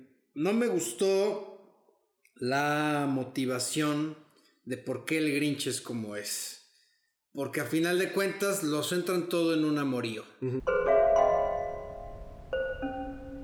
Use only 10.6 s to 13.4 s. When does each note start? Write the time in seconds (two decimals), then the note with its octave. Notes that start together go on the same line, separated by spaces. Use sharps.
10.67 G#4 B4 C5 C6
10.86 F#4 G#4 C#5 E5 F5
11.16 D#5 F5 G5 B5 C6
12.53 C5
12.82 C#4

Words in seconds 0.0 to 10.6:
no me gustó la motivación de por qué el Grinch es como es. Porque a final de cuentas lo centran todo en un amorío,